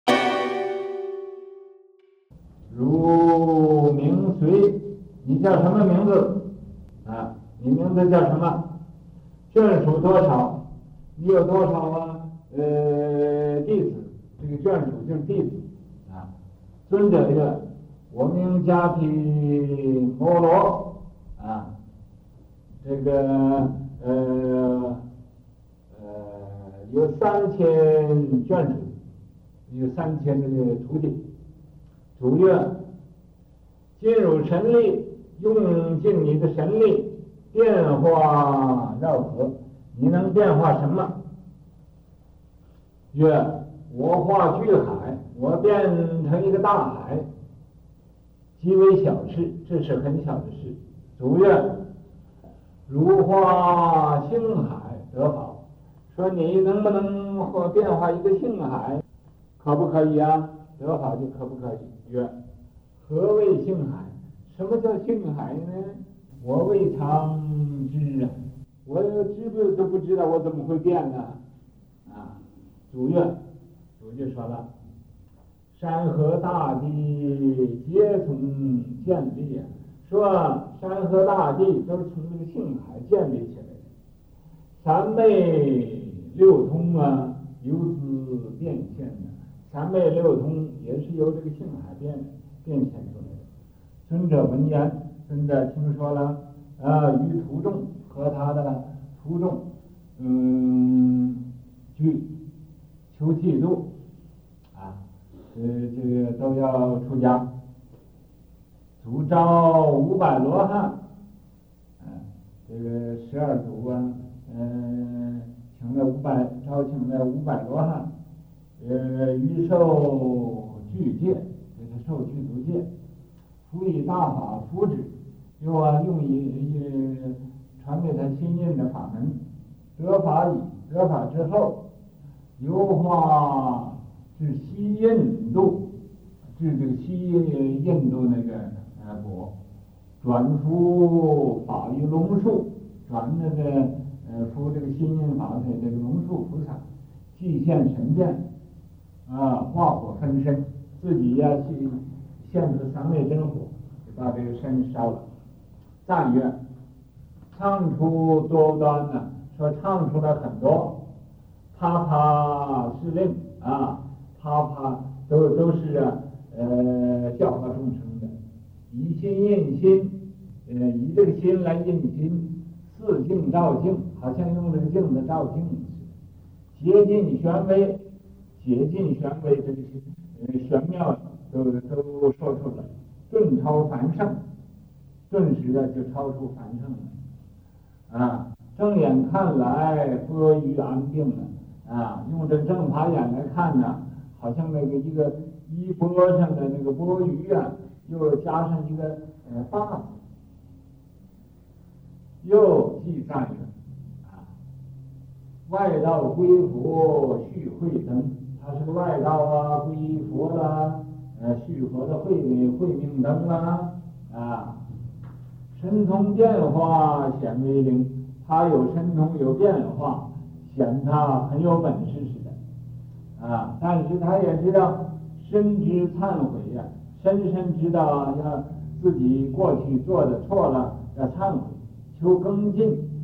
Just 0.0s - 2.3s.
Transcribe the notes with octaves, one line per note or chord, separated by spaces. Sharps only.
F#4 G4 D5 F#5 G5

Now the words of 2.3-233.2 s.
如名随。你叫什么名字？啊，你名字叫什么？眷属多少？你有多少啊？呃，弟子，这个眷属就是弟子啊。尊者曰：我名迦毗摩罗啊。这个呃呃有三千眷属，有三千这个徒弟。主曰：进入神力。用尽你的神力，变化绕河，你能变化什么？曰：我化巨海，我变成一个大海，极为小事，这是很小的事。主曰：如花星海得好，说你能不能或变化一个星海？可不可以啊？得好就可不可以？曰：何谓星海？什么叫星海呢？我未尝知啊！我知不都不知道，我怎么会变呢？啊！主曰，主就说了：山河大地皆从建立啊！说山河大地都是从这个星海建立起来的。三昧六通啊，由此变现的。三昧六通也是由这个星海变变现出来的。尊者闻言，尊者听说了，啊，于徒众和他的徒众，嗯，去求剃度，呃，这个都要出家，主召五百罗汉，啊，这个十二祖啊，嗯，请了五百，招请了五百罗汉，呃，于受具戒，给他受具足戒。辅以大法辅之，又啊用以以传给他新印的法门，得法已得法之后，由化至西印度，至这个西印度那个呃国，转出法于龙树，转那个呃出这个新印法的这个龙树菩萨，即现神变，啊化火分身，自己呀、去。现出三昧真火，就把这个身烧了。赞曰：唱出多端呢，说唱出了很多，啪啪是令啊，啪啪都都是啊，呃，教化众生的。以心印心，呃，以这个心来印心，似镜照镜，好像用这个镜子照镜似的。竭尽玄微，竭尽玄微，这个是呃玄妙。都都说出了，顿超凡圣，顿时啊就超出凡圣了，啊，正眼看来波鱼安定了，啊，用这正法眼来看呢，好像那个一个衣钵上的那个钵盂啊，又加上一个呃把子，又记赞了，啊，外道归佛续慧灯，他是个外道啊，归佛了。呃，续佛的慧慧命灯啊，啊，神通变化显威灵，他有神通有变化，显他很有本事是，啊，但是他也知道深知忏悔呀、深深知道要自己过去做的错了要忏悔，求更进，